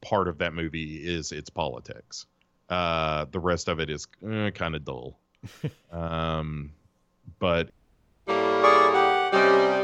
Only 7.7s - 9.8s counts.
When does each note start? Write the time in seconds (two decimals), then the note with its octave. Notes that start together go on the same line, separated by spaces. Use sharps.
8.28 A2 G3 A#3
8.63 G#4 D5 C#6
8.94 G4 F#5
9.33 C3 G3 C#4 D#5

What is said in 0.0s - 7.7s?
part of that movie is its politics. Uh, the rest of it is eh, kind of dull. um, but